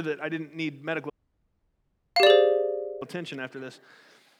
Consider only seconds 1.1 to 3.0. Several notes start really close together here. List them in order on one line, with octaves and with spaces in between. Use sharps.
F5 G4 D5 G#4 C5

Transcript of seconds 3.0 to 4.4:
attention after this.